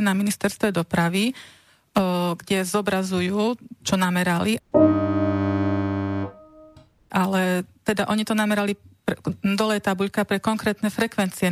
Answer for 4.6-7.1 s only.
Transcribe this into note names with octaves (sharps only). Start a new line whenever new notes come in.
G2 D#4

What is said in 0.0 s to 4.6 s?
na ministerstve dopravy, e, kde zobrazujú, čo namerali,